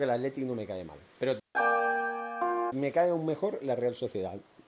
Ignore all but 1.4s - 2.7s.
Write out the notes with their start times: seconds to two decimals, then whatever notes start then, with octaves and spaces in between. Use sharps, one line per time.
1.55 A#3 D5 G5 G#5
2.41 F4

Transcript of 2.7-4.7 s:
me cae aún mejor la Real Sociedad.